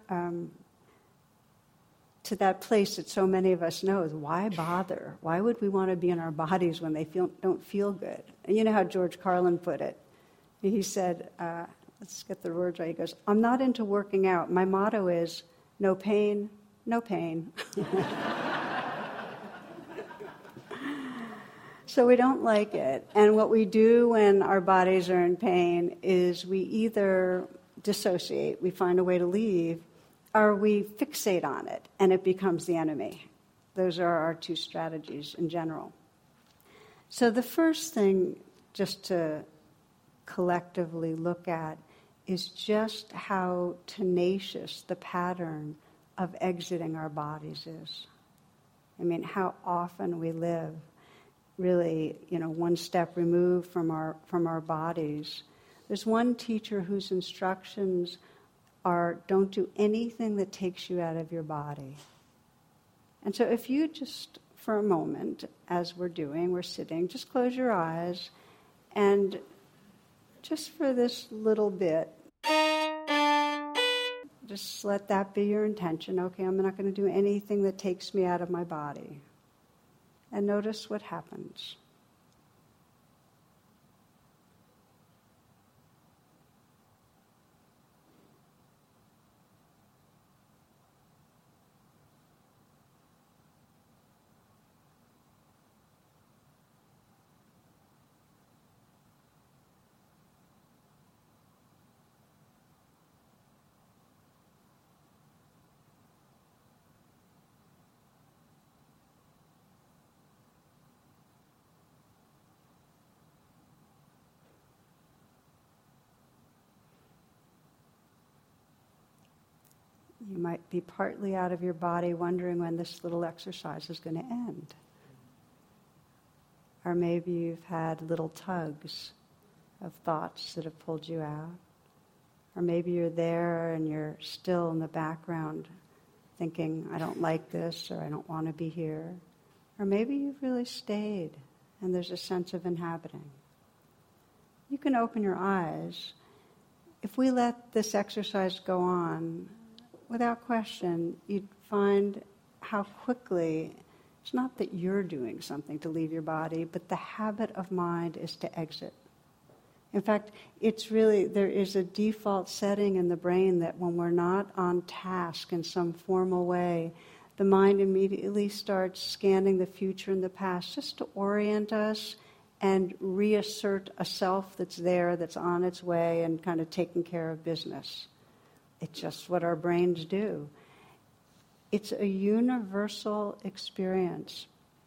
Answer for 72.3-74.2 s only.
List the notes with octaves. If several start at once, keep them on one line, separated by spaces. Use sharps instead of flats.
D#4 A#5
D4 A5
B4